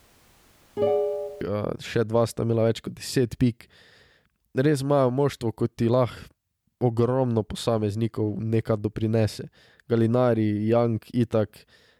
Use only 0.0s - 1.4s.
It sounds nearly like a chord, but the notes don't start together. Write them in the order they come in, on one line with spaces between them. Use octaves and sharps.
G#4 D5 F#5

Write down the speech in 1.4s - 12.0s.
eh, še dva sta imela več kot 10 pik. Res imajo moštvo, kot ti lahko ogromno posameznikov nekaj doprinese. Galinari, Young, Itak,